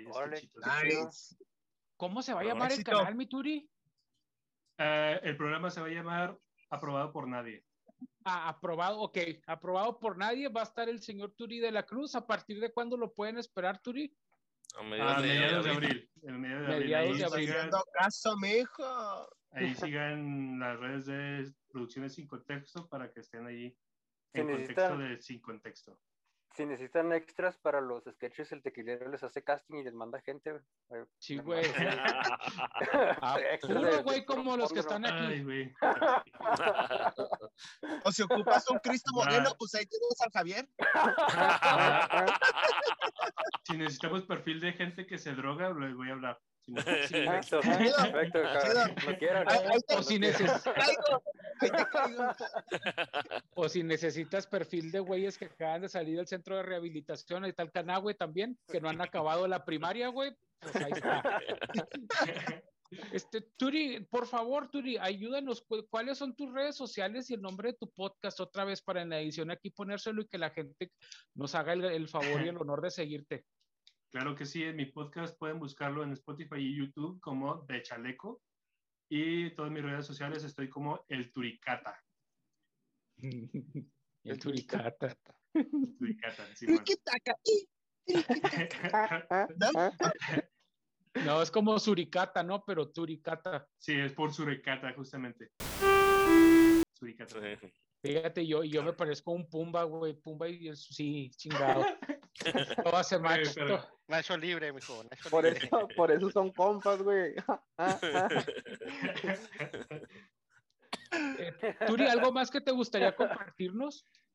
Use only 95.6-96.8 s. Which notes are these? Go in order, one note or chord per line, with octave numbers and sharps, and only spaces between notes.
G4
E4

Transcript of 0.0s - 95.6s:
Nice. ¿Cómo se va a llamar el éxito. canal, mi Eh, el programa se va a llamar Aprobado por Nadie. Ah, aprobado, ok, aprobado por nadie. Va a estar el señor Turi de la Cruz. ¿A partir de cuándo lo pueden esperar, Turi? A mediados de mediados de abril. abril. En mediados de abril. Mediados Ahí de abril. sigan- caso, mijo. Ahí sigan las redes de Producciones Sin Contexto para que estén ahí en necesitan- contexto de Sin Contexto. Si necesitan extras para los sketches, el tequilero les hace casting y les manda gente, güey. Sí, güey. Ah, puro güey como los que están aquí. Güey. O si ocupas un Cristo Moreno, pues ahí tienes al Javier. Si necesitamos perfil de gente que se droga, les voy a hablar. Te- O si. O si necesitas perfil de güeyes que acaban de salir del centro de rehabilitación, ahí está el Canagüe también, que no han acabado la primaria, güey. Pues ahí está. Este, Turi, por favor, Turi, ayúdanos. cu- ¿Cuáles son tus redes sociales y el nombre de tu podcast otra vez para en la edición aquí ponérselo y que la gente nos haga el, el favor y el honor de seguirte? Claro que sí, en mi podcast pueden buscarlo en Spotify y YouTube como De Chaleco. Y todas mis redes sociales estoy como El Turicata. el Turicata. Turicata, sí, bueno. No, es como Suricata, ¿no? Pero Turicata. Sí, es por Suricata, justamente.